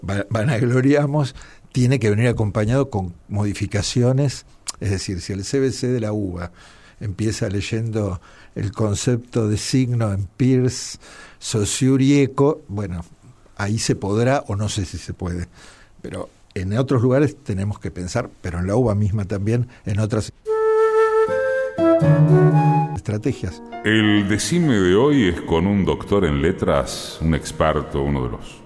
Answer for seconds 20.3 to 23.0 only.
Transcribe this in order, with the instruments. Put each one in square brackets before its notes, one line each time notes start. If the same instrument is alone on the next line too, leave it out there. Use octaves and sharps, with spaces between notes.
[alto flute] A4
[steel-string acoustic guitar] A4 [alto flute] C5
[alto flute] E4 [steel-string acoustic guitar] E5
[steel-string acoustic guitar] D3 D#3 [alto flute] C#5
[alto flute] F#4
G#5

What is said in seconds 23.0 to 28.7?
estrategias. El decime de hoy es con un doctor en letras, un experto, uno de los